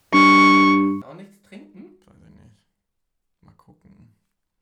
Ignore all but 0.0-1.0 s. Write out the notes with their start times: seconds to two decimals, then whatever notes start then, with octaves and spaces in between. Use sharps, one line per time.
0.13 G2 C#6